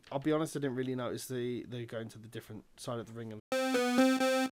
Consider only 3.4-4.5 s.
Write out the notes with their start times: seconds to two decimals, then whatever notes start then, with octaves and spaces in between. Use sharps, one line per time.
3.52 C4
3.74 B3
3.98 C4
4.21 C4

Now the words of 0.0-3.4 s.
I'll be honest. I didn't really notice the the going to the different side of the ring and